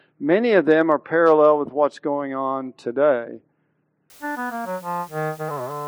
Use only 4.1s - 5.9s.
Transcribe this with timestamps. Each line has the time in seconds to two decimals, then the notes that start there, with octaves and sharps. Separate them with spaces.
4.23 D4
4.37 B3
4.51 A#3
4.66 F#3
4.82 F3
5.10 D#3
5.39 D#3
5.50 D3
5.60 B2
5.70 D3